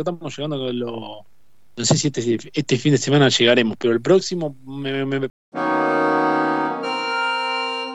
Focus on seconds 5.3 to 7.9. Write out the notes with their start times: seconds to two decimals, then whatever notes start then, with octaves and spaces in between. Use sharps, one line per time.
5.55 D#3 F#3 A#3 B3 C#4 D#4
6.83 C4 A#4 F6